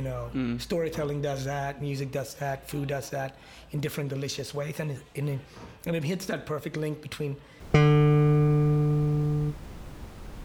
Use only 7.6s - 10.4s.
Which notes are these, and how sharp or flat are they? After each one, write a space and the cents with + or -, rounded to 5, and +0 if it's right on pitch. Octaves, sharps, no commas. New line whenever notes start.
D3 +20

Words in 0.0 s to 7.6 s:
know, mm. storytelling does that, music does that, food does that in different delicious ways, and it, and it, and it hits that perfect link between